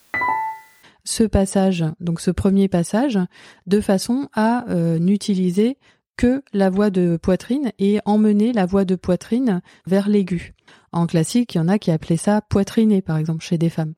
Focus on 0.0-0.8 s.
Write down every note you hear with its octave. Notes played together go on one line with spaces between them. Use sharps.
B6
B5
A5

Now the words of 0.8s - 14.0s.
ce passage, donc ce premier passage, de façon à euh, n'utiliser que la voix de poitrine et emmener la voix de poitrine vers l'aigu. En classique, il y en a qui appelaient ça poitriner, par exemple, chez des femmes.